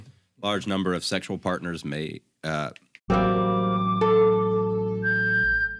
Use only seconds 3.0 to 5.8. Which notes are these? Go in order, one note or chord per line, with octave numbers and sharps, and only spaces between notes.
A1 F#3 G3 A#3 C4 D6
A4
G6